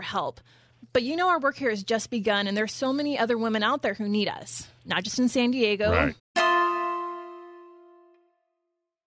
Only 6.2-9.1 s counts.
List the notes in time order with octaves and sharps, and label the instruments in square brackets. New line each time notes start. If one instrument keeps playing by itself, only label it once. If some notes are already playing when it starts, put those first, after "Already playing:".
[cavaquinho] F4 E5 C6 D#6